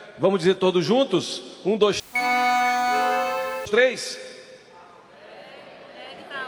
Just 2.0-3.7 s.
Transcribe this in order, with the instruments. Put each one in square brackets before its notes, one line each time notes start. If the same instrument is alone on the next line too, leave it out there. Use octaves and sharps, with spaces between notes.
[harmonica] B3 [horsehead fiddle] D4 B4 [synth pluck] C#7
[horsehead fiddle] A4 C5